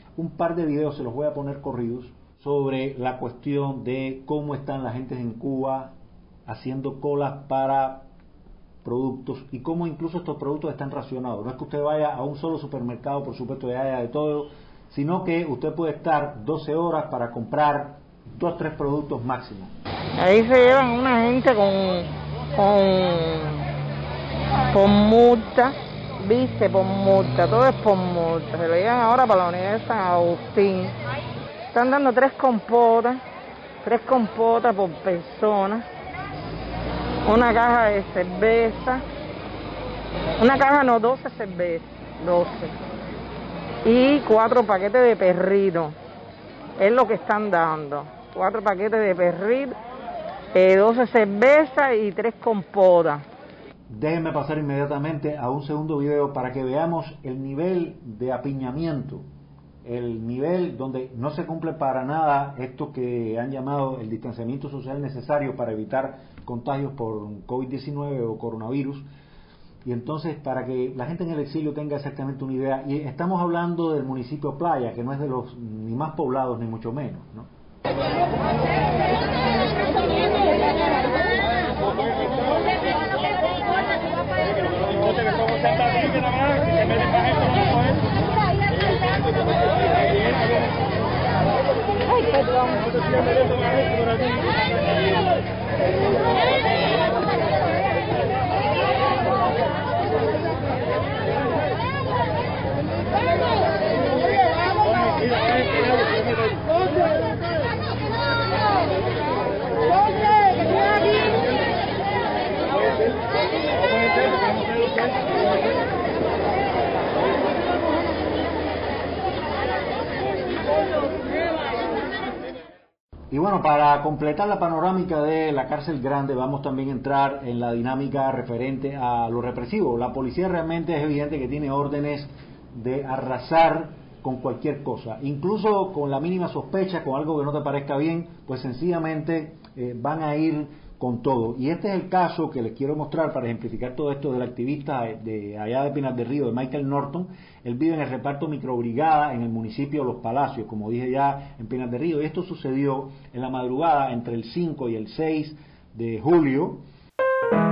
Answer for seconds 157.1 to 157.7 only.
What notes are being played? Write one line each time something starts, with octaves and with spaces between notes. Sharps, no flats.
C5
A#4
E3 G#3 B4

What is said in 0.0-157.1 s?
un par de videos, se los voy a poner corridos, sobre la cuestión de cómo están las gentes en Cuba haciendo colas para productos y cómo incluso estos productos están racionados. No es que usted vaya a un solo supermercado, por supuesto, y haya de todo, sino que usted puede estar 12 horas para comprar dos, tres productos máximo. Ahí se llevan una gente con, con, multa, viste, por multa, todo es por multa. Se lo llevan ahora para la unidad de San Agustín. Están dando tres compotas, tres compotas por persona, una caja de cerveza, una caja no, 12 cervezas, 12, y cuatro paquetes de perrito, es lo que están dando cuatro paquetes de perril, eh, 12 cervezas y tres compotas. Déjenme pasar inmediatamente a un segundo video para que veamos el nivel de apiñamiento, el nivel donde no se cumple para nada esto que han llamado el distanciamiento social necesario para evitar contagios por COVID-19 o coronavirus. Y entonces, para que la gente en el exilio tenga exactamente una idea, y estamos hablando del municipio Playa, que no es de los ni más poblados ni mucho menos, ¿no? Oke, le Y bueno, para completar la panorámica de la cárcel grande, vamos también a entrar en la dinámica referente a lo represivo. La policía realmente es evidente que tiene órdenes de arrasar con cualquier cosa, incluso con la mínima sospecha, con algo que no te parezca bien, pues sencillamente eh, van a ir con todo. Y este es el caso que les quiero mostrar para ejemplificar todo esto del activista de allá de Pinar del Río, de Michael Norton. Él vive en el reparto microbrigada en el municipio de Los Palacios, como dije ya, en Pinar del Río. Y esto sucedió en la madrugada entre el 5 y el 6 de julio.